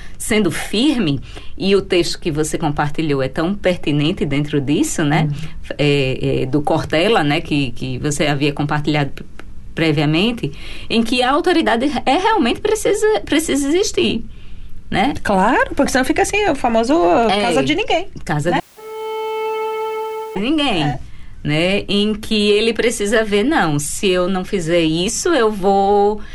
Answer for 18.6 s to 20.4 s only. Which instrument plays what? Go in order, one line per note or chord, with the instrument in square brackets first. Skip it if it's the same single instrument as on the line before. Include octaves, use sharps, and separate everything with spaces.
[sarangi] A4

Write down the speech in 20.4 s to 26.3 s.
de ninguém. É. Né? Em que ele precisa ver, não, se eu não fizer isso, eu vou.